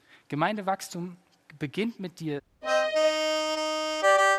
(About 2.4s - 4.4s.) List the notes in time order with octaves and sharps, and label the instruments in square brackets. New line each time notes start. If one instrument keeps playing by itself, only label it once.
[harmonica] C4 [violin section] D#5
[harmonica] D#4
D#4
[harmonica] G4 [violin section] D5
[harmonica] G4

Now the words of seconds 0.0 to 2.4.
Gemeindewachstum beginnt mit dir.